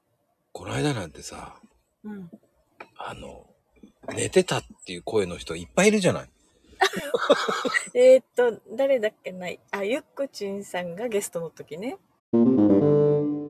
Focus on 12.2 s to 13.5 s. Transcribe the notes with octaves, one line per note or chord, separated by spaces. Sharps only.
A#2
C3
G#2
G2
D3